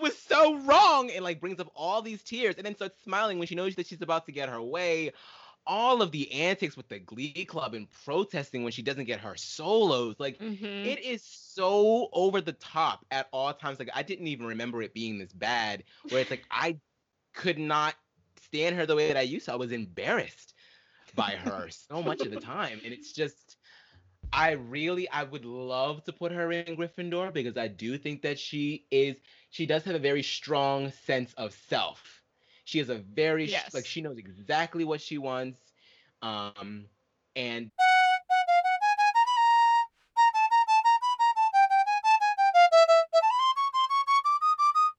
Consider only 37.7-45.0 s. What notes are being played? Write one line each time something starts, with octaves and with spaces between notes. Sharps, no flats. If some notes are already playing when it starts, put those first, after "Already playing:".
F#5
F#5
F5
F#5
G#5
G#5
A#5
B5
A#5
A#5
A5
A#5
A5
A#5
B5
A#5
A5
G5
G5
G#5
A5
G#5
G5
F5
E5
E5
E5
A5
B5
C6
C#6
C6
C#6
C#6
D6
D#6
D6
D#6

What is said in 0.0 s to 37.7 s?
was so wrong." And like brings up all these tears and then starts smiling when she knows that she's about to get her way. All of the antics with the glee club and protesting when she doesn't get her solos. Like Mhm. it is so over the top at all times. Like I didn't even remember it being this bad. Where it's like I could not stand her the way that I used to. I was embarrassed by her so much of the time, and it's just. I really, I would love to put her in Gryffindor because I do think that she is, she does have a very strong sense of self. She has a very, Yes. like, she knows exactly what she wants. Um, and,